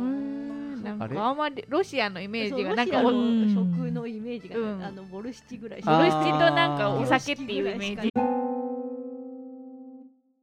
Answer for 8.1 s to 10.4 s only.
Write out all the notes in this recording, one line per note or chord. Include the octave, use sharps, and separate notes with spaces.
B3 C4 G#5 A5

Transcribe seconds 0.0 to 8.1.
んなんかあんまりロシアのイメージがなんか食のイメージがね、うん。あのボルシチぐらい。しあーシチとなんかお酒っていうイメージ。